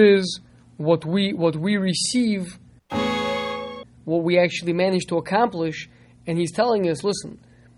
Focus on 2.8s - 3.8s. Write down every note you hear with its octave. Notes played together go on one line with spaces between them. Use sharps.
E2 A2 B3 G#4 C#5 C#6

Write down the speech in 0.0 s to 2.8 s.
is what we what we receive,